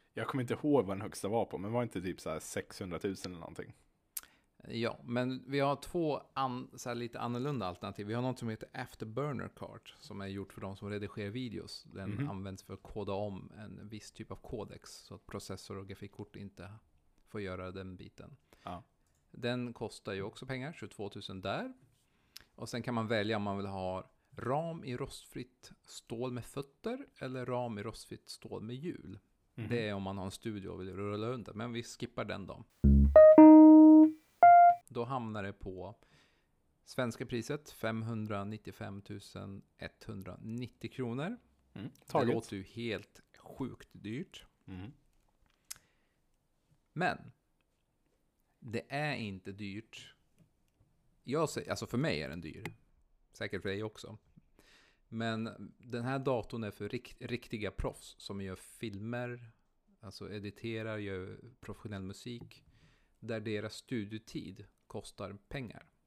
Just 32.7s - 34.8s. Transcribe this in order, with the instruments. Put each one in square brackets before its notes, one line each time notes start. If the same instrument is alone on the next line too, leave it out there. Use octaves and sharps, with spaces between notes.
[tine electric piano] C#2
D#5
D#4
F5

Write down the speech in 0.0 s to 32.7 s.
Jag kommer inte ihåg vad den högsta var på, men var inte typ så här 600 000 eller någonting? Ja, men vi har två an, lite annorlunda alternativ. Vi har något som heter Afterburner Card som är gjort för de som redigerar videos. Den Mhm. används för att koda om en viss typ av kodex så att processor och grafikkort inte får göra den biten. Ja. Den kostar ju också pengar, 22 000 där. Och sen kan man välja om man vill ha ram i rostfritt stål med fötter eller ram i rostfritt stål med hjul. Mhm. Det är om man har en studio och vill rulla runt det. Men vi skippar den då.